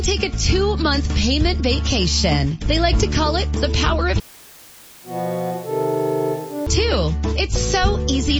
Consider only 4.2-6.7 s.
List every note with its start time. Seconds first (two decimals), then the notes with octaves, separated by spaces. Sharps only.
5.06 B2 F3 B3 F#4
5.64 C3 D#3 A4
6.49 D4